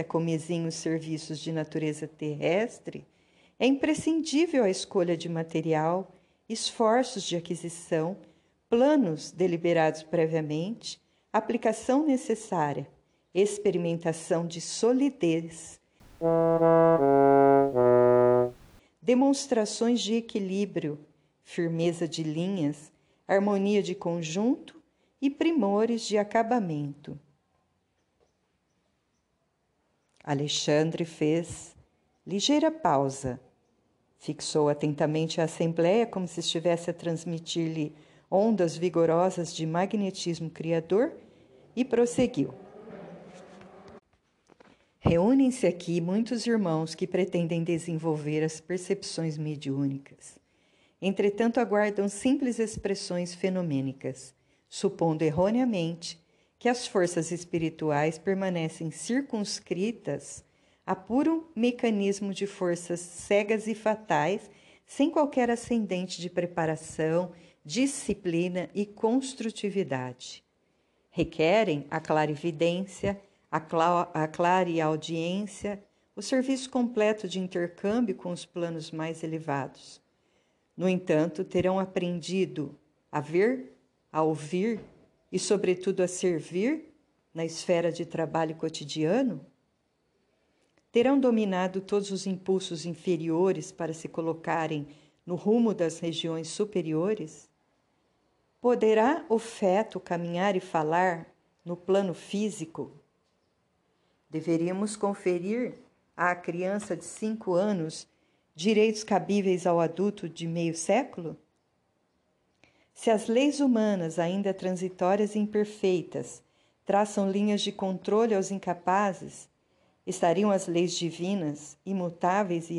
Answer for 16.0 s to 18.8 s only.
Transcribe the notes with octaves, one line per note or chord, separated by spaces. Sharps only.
E3
E3
C#3
B2